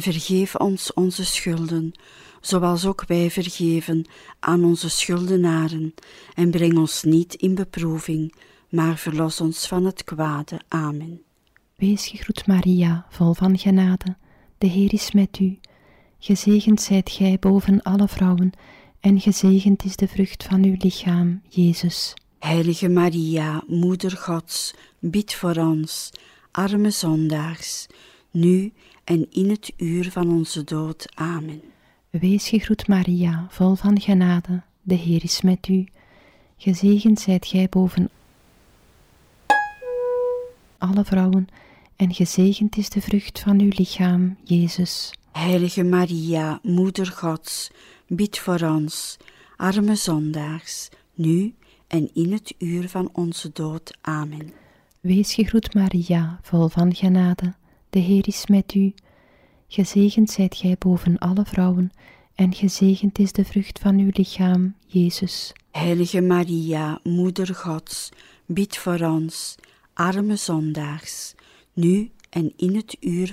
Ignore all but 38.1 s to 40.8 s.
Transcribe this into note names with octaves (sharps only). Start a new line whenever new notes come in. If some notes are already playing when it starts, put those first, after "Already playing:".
G#5
B4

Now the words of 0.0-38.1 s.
vergeef ons onze schulden, zoals ook wij vergeven aan onze schuldenaren, en breng ons niet in beproeving, maar verlos ons van het kwade. Amen. Wees gegroet Maria, vol van genade, de Heer is met u. Gezegend zijt gij boven alle vrouwen, en gezegend is de vrucht van uw lichaam, Jezus. Heilige Maria, Moeder Gods, bid voor ons, arme zondaars, nu en in het uur van onze dood. Amen. Wees gegroet Maria, vol van genade, de Heer is met u. Gezegend zijt gij boven